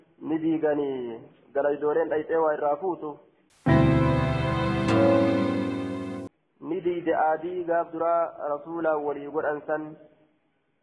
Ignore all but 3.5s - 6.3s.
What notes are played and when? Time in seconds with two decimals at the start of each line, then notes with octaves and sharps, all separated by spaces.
3.66 E1 D2 G3 B3 C4 E4 C5 A#6
4.88 F#2 A2 F5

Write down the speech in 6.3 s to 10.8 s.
نديد آدي غاب درا رسولا ولي أنسن